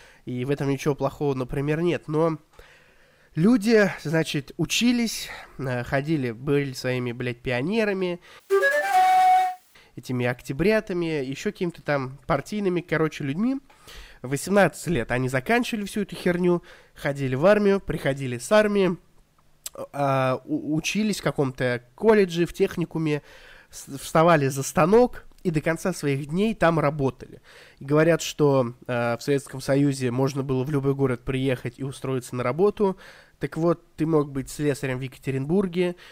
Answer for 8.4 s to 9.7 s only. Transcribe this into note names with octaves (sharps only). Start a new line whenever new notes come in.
G4
C#5
D5
G5
F#5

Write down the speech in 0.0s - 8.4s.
и в этом ничего плохого, например, нет. Но Люди, значит, учились, э, ходили, были своими, блядь, пионерами,